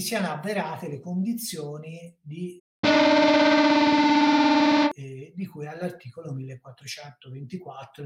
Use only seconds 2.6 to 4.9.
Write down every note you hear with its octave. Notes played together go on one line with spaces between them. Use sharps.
D4 D#4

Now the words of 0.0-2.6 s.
siano avverate le condizioni di,